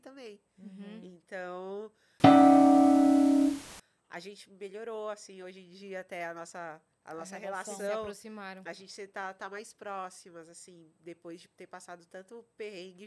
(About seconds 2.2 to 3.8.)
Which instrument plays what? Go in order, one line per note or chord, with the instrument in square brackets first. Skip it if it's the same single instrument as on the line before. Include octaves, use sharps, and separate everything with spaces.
[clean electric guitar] C#4 D#4 D5 E5 F#5 G5